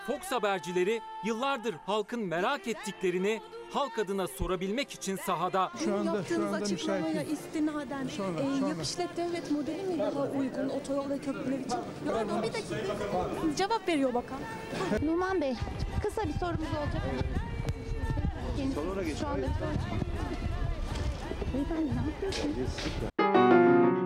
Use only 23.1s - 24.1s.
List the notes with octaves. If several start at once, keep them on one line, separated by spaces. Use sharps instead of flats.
G3 G#4
B2 F#4
F3 F4
C#3
F#3